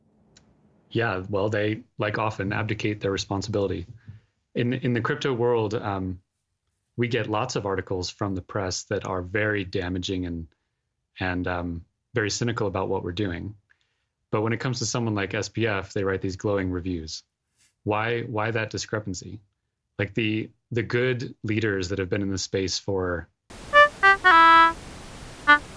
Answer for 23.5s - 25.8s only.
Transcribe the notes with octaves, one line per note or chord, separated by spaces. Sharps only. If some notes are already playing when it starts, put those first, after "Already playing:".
D5
G4
F#4
E4
D4